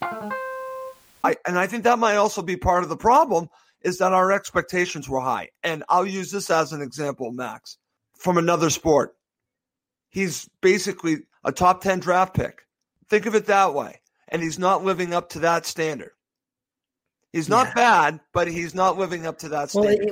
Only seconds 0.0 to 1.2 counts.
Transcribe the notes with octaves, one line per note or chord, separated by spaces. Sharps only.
F4
A3
G#3
C5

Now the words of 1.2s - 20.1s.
I and I think that might also be part of the problem is that our expectations were high. And I'll use this as an example, Max, from another sport. He's basically a top 10 draft pick. Think of it that way. And he's not living up to that standard. He's not yeah. bad, but he's not living up to that standard.